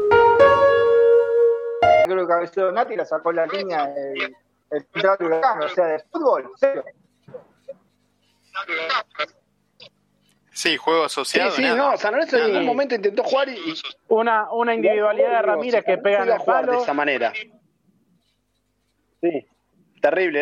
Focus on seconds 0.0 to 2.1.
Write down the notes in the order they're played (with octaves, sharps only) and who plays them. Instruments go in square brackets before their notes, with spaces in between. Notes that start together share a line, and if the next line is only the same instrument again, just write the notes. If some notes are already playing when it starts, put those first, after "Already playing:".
Already playing: [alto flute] G#4
[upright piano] A#4
C#5
[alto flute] A#4
[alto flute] D#5 [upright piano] F5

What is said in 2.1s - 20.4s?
creo que cabeceó Donati y la sacó en la línea el, el de Huracán. O sea, de fútbol, serio. Sí, juego asociado. Sí, sí, no, San Lorenzo en ningún momento intentó jugar y. Una, una individualidad de Ramírez que pega en el palo. de esa manera. Sí, terrible,